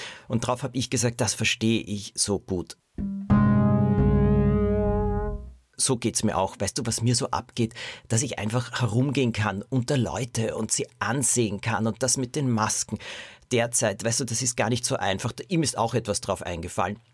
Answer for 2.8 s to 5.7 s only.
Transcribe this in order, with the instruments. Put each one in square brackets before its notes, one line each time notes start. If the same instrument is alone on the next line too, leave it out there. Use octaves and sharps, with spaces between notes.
[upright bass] G3
[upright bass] A1 G3 [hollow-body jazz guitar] G2 [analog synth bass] C3 [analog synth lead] G#3
[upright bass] B1 F2 [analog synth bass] C#3
[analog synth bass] F1